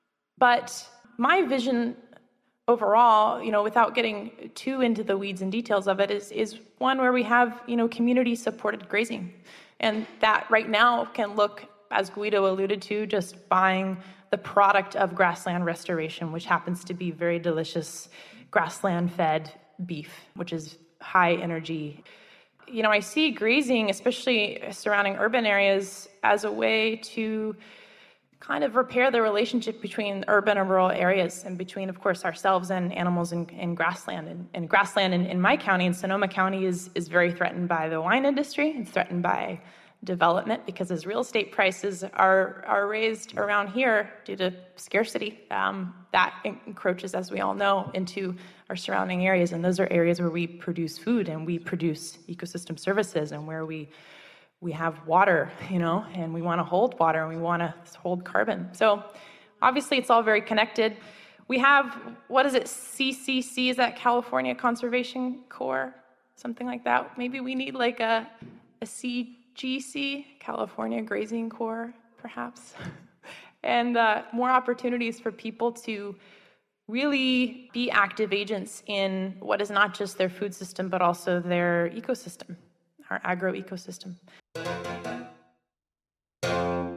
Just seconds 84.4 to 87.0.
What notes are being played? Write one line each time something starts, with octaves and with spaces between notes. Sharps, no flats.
E3
F2 F3
F2 F3
E2 E3
F2 F3